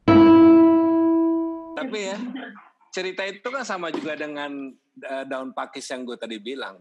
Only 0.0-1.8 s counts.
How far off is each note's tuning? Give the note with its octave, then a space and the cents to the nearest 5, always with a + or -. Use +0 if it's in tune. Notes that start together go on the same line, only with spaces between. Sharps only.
E4 -5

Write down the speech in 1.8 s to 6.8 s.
Tapi ya cerita itu kan sama juga dengan daun pakis yang gue tadi bilang.